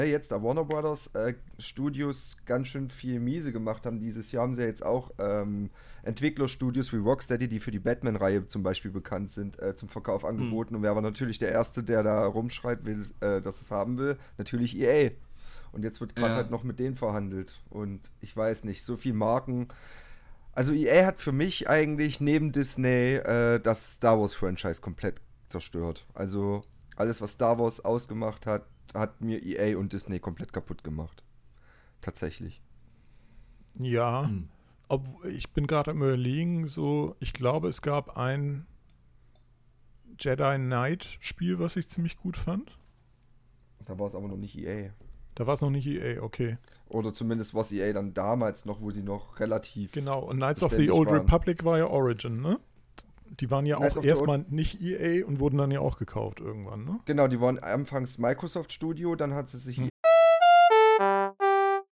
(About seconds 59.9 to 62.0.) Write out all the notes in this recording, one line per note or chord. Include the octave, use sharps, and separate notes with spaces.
E5
F5
A4
G3
G4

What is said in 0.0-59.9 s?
Jetzt da Warner Brothers äh, Studios ganz schön viel miese gemacht haben. Dieses Jahr haben sie ja jetzt auch ähm, Entwicklerstudios wie Rocksteady, die für die Batman-Reihe zum Beispiel bekannt sind, äh, zum Verkauf angeboten. Und wer war natürlich der Erste, der da rumschreit, will, äh, dass es haben will? Natürlich EA. Und jetzt wird gerade Ja. halt noch mit denen verhandelt. Und ich weiß nicht, so viel Marken. Also EA hat für mich eigentlich neben Disney äh, das Star Wars Franchise komplett zerstört. Also alles, was Star Wars ausgemacht hat, hat mir EA und Disney komplett kaputt gemacht. Tatsächlich. Ja, Hm. ob, ich bin gerade am überlegen, so, ich glaube, es gab ein Jedi Knight Spiel, was ich ziemlich gut fand. Da war es aber noch nicht EA. Da war es noch nicht EA, okay. Oder zumindest war es EA dann damals noch, wo sie noch relativ. Genau, und Knights of the Old waren. Republic war ja Origin, ne? Die waren ja Knights auch erstmal nicht EA und wurden dann ja auch gekauft irgendwann, ne? Genau, die waren anfangs Microsoft Studio, dann hat sie sich Mhm.